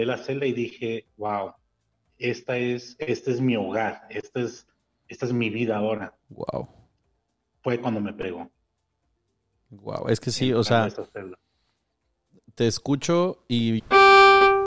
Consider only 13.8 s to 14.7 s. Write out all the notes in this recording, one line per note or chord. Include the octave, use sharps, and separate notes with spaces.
G4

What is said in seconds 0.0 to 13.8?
la celda y dije, wow, esta es, este es mi hogar, esta es esta es mi vida ahora. Wow. Fue cuando me pegó. Wow, es que sí, o sea, te escucho y